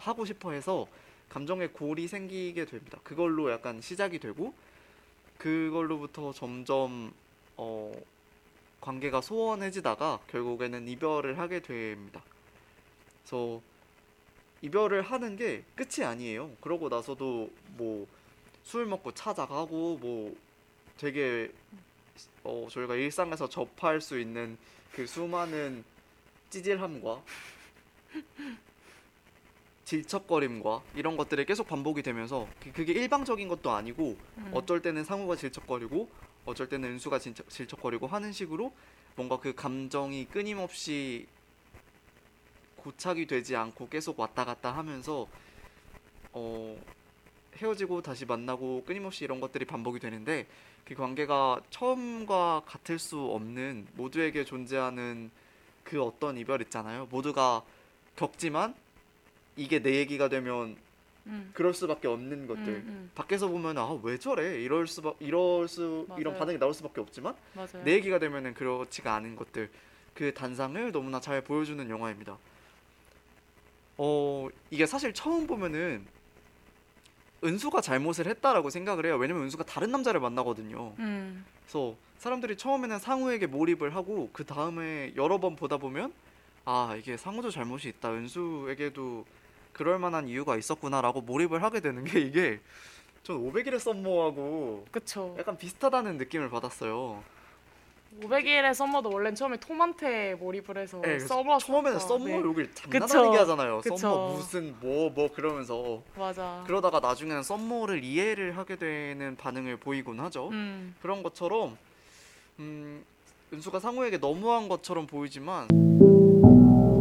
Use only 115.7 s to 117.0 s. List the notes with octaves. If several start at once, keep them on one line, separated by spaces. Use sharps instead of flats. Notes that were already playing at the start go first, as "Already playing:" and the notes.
Already playing: A2 E3
G3
B1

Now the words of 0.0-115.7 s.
하고 싶어 해서 감정의 골이 생기게 됩니다. 그걸로 약간 시작이 되고 그걸로부터 점점 어, 관계가 소원해지다가 결국에는 이별을 하게 됩니다. 그래서 이별을 하는 게 끝이 아니에요. 그러고 나서도 뭐술 먹고 찾아가고 뭐 되게 어, 저희가 일상에서 접할 수 있는 그 수많은 찌질함과 질척거림과 이런 것들이 계속 반복이 되면서 그- 그게 일방적인 것도 아니고 음. 어쩔 때는 상우가 질척거리고 어쩔 때는 은수가 질척, 질척거리고 하는 식으로 뭔가 그 감정이 끊임없이 고착이 되지 않고 계속 왔다 갔다 하면서 어 헤어지고 다시 만나고 끊임없이 이런 것들이 반복이 되는데 그 관계가 처음과 같을 수 없는 모두에게 존재하는 그 어떤 이별 있잖아요. 모두가 겪지만 이게 내 얘기가 되면 음. 그럴 수밖에 없는 것들. 음, 음. 밖에서 보면 아왜 저래 이럴 수 이럴 수 이런 맞아요. 반응이 나올 수밖에 없지만 맞아요. 내 얘기가 되면은 그렇지가 않은 것들 그 단상을 너무나 잘 보여주는 영화입니다. 어 이게 사실 처음 보면은 은수가 잘못을 했다라고 생각을 해요. 왜냐면 은수가 다른 남자를 만나거든요. 음. 그래서 사람들이 처음에는 상우에게 몰입을 하고 그 다음에 여러 번 보다 보면 아 이게 상우도 잘못이 있다. 은수에게도 그럴 만한 이유가 있었구나라고 몰입을 하게 되는 게 이게 전 500일의 썸머하고 그쵸. 약간 비슷하다는 느낌을 받았어요. 500일의 썸머도 원래는 처음에 톰한테 몰입을 해서 네, 썸머 처음에는 썸머 네. 욕을. 장난아니게 하잖아요. 그쵸. 썸머 무슨 뭐뭐 그러면서 맞아. 그러다가 나중에는 썸머를 이해를 하게 되는 반응을 보이곤 하죠. 음. 그런 것처럼 음, 은수가 상우에게 너무한 것처럼 보이지만